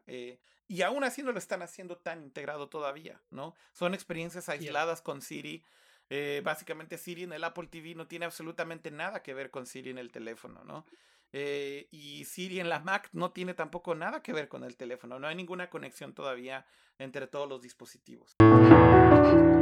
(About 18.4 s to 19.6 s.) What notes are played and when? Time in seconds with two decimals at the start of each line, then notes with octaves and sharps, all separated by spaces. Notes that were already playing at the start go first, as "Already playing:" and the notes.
Already playing: A2
18.52 B2
18.71 E2
18.92 F#4
19.11 D4
19.32 E3